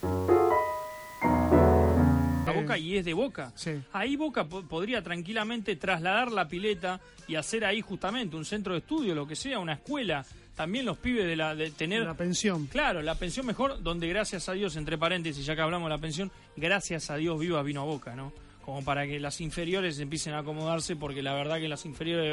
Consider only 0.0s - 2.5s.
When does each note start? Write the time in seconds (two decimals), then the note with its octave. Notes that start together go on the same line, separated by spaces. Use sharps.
0.03 F#2
0.28 F4 F#4 G#4 A4
0.50 D#5 B5
1.22 B1 E2 B3 A#5 C7
1.51 E1 D3 F#3 B3 D4 E5
1.96 E2 C#3